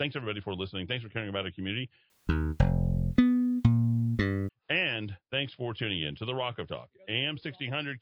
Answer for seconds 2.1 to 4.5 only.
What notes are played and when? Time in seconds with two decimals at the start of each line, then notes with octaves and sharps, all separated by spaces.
2.29 D#2
2.60 F1
3.18 B3
3.64 A#2
4.19 G2